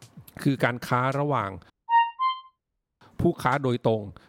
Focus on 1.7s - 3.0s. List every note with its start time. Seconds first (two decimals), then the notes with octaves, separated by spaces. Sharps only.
1.89 A#5
2.19 C6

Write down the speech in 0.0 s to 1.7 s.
คือการค้าระหว่าง